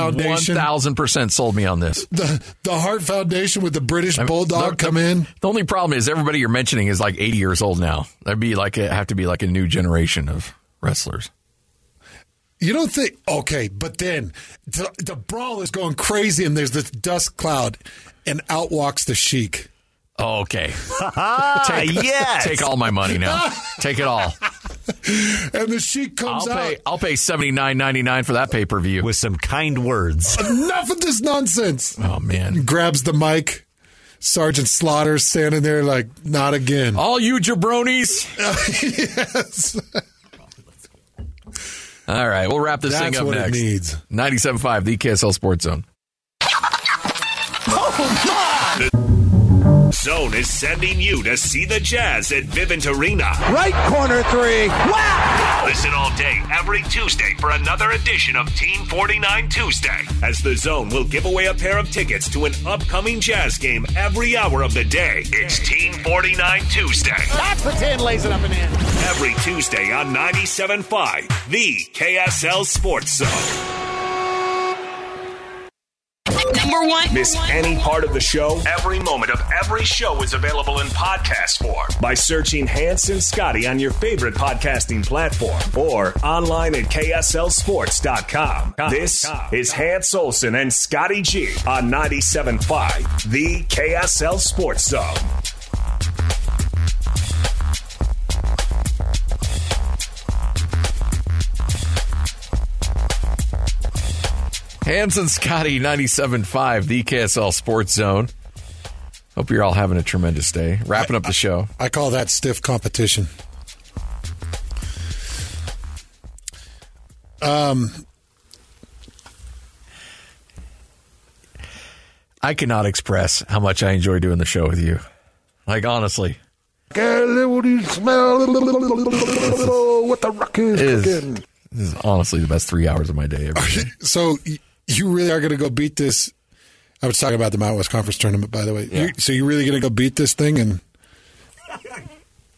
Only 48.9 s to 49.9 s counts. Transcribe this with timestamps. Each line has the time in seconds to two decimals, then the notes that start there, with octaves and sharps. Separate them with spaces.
48.93 A#2 B3
49.07 A#1 F#2
49.33 D#1 C#2 A2 F#3
49.47 D1 F#2 C#4
49.63 G#1 D3 G3 D4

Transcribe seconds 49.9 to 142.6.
Zone is sending you to see the Jazz at Vivint Arena. Right corner three. Wow! Listen all day, every Tuesday, for another edition of Team 49 Tuesday, as The Zone will give away a pair of tickets to an upcoming Jazz game every hour of the day. It's Team 49 Tuesday. That's the 10 lays it up and in. Every Tuesday on 97.5, the KSL Sports Zone. Number one. Miss any part of the show? Every moment of every show is available in podcast form by searching Hans and Scotty on your favorite podcasting platform or online at KSLSports.com. This is Hans Olsen and Scotty G on 97.5, the KSL Sports Zone. Hans and Scotty 97.5, the KSL Sports Zone. Hope you're all having a tremendous day. Wrapping up the show. I call that stiff competition. Um, I cannot express how much I enjoy doing the show with you. Like, honestly. what do you smell? what the rock is is, cooking? this is honestly the best three hours of my day every day. So you really are going to go beat this? I was talking about the Mountain West Conference tournament, by the way. Yeah. You, so you're really going to go beat this thing and